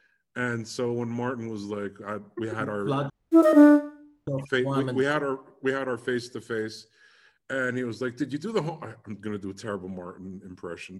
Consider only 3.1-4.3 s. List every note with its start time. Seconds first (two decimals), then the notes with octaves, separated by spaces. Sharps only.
3.32 E4
3.43 D#5
3.55 D4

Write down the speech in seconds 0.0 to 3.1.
And so when Martin was like, I, we had our